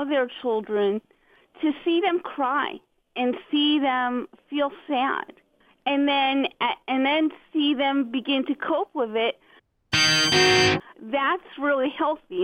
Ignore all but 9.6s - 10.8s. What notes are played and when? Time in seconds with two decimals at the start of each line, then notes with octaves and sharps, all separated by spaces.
9.94 D#3 G6
10.33 D#3 C4 F#4